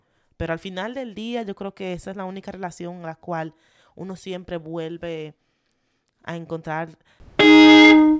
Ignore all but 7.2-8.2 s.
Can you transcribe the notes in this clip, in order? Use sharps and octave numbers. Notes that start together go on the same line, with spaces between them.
D#4 G#4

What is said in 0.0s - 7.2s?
Pero al final del día yo creo que esa es la única relación en la cual uno siempre vuelve a encontrar